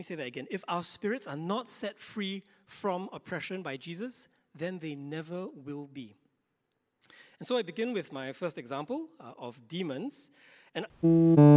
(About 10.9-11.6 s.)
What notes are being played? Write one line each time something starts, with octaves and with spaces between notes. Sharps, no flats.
E3
D3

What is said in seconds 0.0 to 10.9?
say that again. If our spirits are not set free from oppression by Jesus, then they never will be. And so I begin with my first example uh, of demons. And